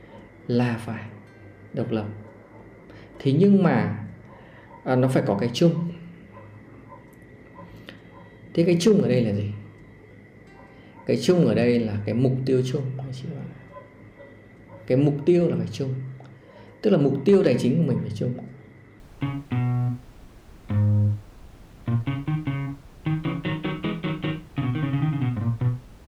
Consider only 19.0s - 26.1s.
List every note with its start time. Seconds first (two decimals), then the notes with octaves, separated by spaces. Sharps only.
19.22 C#3
19.52 B2
20.70 G#2
21.88 A#2
22.07 C#3
22.28 D#3
22.47 C#3
23.06 D#3
23.25 C#3 E3
23.45 D#3 F#3
23.64 D#3 F#3
23.84 E3 G#3
24.04 D#3 F#3
24.24 D#3 F#3
24.58 C#3
24.63 B2
24.75 D#3
24.83 C#3
24.93 C#3
25.02 D#3
25.13 C#3
25.22 B2
25.37 G#2
25.41 A#2
25.61 B2